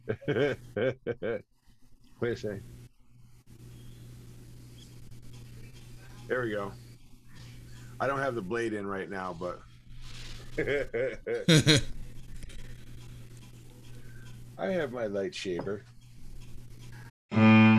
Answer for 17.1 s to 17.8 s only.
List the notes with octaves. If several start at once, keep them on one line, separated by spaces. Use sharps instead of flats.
A2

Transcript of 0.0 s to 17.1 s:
Wait a second. There we go. I don't have the blade in right now, but I have my light shaver.